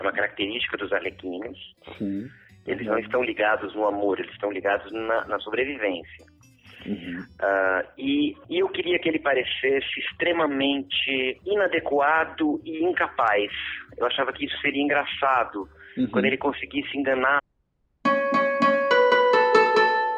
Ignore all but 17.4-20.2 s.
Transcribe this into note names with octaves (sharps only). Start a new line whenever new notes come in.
C#4
C#4
C#4
B4
B4
A4
A4
A4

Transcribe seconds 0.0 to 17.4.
uma característica dos arlequinos. Sim. Eles não estão ligados no amor, eles estão ligados na, na sobrevivência. Uhum. Ah, e, e eu queria que ele parecesse extremamente inadequado e incapaz. Eu achava que isso seria engraçado. Uhum. Quando ele conseguisse enganar